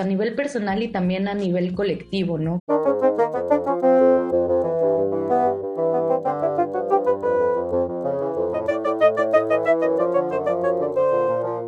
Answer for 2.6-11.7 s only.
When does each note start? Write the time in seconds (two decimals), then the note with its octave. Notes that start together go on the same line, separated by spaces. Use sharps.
2.69 D#3 D4
2.85 G#2 C#4
3.02 G#2 C4
3.18 D#3 A#3
3.34 F2 B3
3.50 F2 D4
3.66 F3 C#4
3.82 F3 C4
3.99 F2
4.15 F2
4.31 F2
4.48 F2
4.63 E3
4.80 G2
4.96 G2
5.12 E3
5.28 G2 B3
5.44 G2
5.61 G2
5.77 E3
5.93 G2 B3
6.10 G2 C4
6.25 D3 C4
6.42 G2 E4
6.58 G2 F4
6.74 F3 F#4
6.91 G2 G4
7.07 G2 B4
7.23 F2 B4
7.39 F2
7.56 F2
7.72 F2
7.87 F2
8.04 C#3
8.20 E3
8.36 F2
8.52 A2 D#5
8.68 A2 D5
8.85 A2 D5
9.01 A2 D#5
9.17 A2 D5
9.34 A2 D#5
9.49 E3 D#5
9.66 E3 E5
9.82 F#2 D#5
9.98 F3 D5
10.14 D3 C#5
10.31 F#2 C5
10.47 F3 D5
10.63 F#2 C#5
10.80 D3 D5
10.96 D3 C5
11.12 A#2
11.28 A#2
11.44 F3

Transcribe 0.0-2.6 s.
nivel personal y también a nivel colectivo, ¿no?